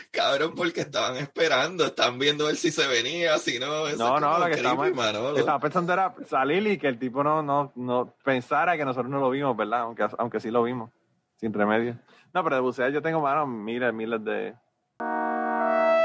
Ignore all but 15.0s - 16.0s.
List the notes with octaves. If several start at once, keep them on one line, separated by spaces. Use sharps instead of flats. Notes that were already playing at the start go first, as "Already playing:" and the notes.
Already playing: A#3 D#4 F#4
E5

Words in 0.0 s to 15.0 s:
cabrón, porque estaban esperando, están viendo ver si se venía, si no. no, no, lo que estaba, estaba, pensando era salir y que el tipo no, no, no pensara que nosotros no lo vimos, ¿verdad? Aunque, aunque sí lo vimos, sin remedio. No, pero de bucear yo tengo, mano, miles, miles de,